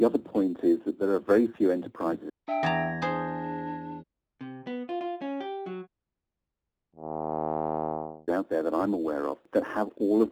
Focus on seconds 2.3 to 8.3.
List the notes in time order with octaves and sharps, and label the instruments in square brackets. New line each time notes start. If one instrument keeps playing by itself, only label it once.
[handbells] D4 E5 [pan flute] G5
[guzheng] E2 A5 A#5 [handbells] G#6 A#6
[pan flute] D4 [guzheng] G#4 C5
[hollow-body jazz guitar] C3
B3
F4
F4
C#4
G4
F#3
[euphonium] D#2